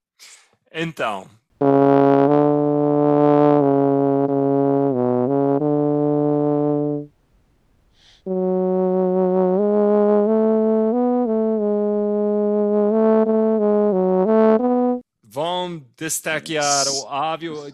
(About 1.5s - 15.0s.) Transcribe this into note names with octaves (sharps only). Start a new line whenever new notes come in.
C#3
D3
C#3
C#3
B2
C#3
D3
F#3
G#3
A3
B3
A3
G#3
A3
A3
G#3
F#3
A3
B3